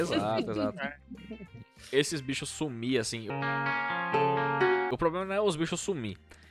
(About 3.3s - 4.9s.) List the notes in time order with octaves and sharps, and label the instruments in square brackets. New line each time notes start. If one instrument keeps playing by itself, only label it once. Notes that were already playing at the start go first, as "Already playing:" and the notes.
Already playing: [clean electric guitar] C#3 [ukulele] A#4
[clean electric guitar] A#3
C#4
F3
[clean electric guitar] C#3 [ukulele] A4
[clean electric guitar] A#3
[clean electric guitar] C#4 [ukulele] F#4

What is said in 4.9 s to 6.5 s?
O problema não é os bichos sumir.